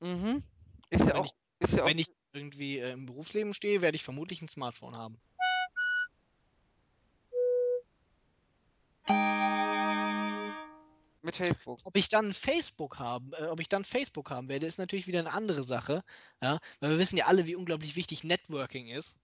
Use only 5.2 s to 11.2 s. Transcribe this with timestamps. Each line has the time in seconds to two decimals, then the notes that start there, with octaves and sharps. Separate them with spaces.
5.39 F#5
5.77 F#6
7.33 B4
9.09 G#3 D#4 G5 D6 G#6